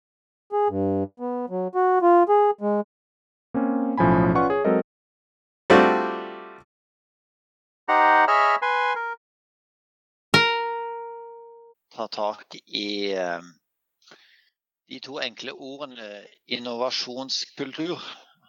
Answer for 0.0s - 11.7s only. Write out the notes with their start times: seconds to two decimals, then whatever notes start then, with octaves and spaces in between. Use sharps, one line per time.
0.52 G#4
0.69 G2
1.20 B3
1.50 F#3
1.75 F#4
2.02 F4
2.29 G#4
2.61 G#3
3.54 A#3 C4 C#4
3.97 B1 A2 F3 C#4 G#5 B5
4.35 C#4 F4 B4 D5 F#5 C#6
4.50 G#4 C#5
4.65 F#3 G#3 C4 A4 A#4 D#5
5.70 G3 A3 C4 D4 F4 F#4
7.88 D#4 G4 C5 F#5 A#5
8.28 G#4 C#5 D#5 E5 B5 F6
8.62 B4 G#5 C6
8.95 A#4
10.34 A#4